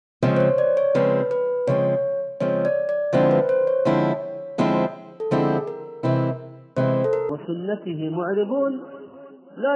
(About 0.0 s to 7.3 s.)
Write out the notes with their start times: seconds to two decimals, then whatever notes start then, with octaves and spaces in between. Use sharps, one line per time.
0.23 C#3 F3 G#3 C4 C#5
0.36 C5
0.40 C#5
0.58 D5
0.77 C#5
0.95 C#3 F3 G#3 C4 B4
1.31 B4
1.67 C#3 F3 G#3 C4 C#5
2.40 C#3 F3 G#3 C4 C#5
2.65 D5
2.89 D5
3.13 D3 F3 G#3 C4 E4 C5
3.31 B4
3.49 C5
3.67 C#5
3.85 D3 F3 G#3 C4 E4
4.58 D3 F3 G#3 C4 E4
5.20 A4
5.31 D3 F3 G#3 C4 E4 G#4
5.67 A#4
6.03 C3 E3 G#3 C4 E4
6.76 C3 E3 G#3 C4 E4 C5
7.04 A4
7.13 A#4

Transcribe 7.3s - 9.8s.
وسنته معرضون لا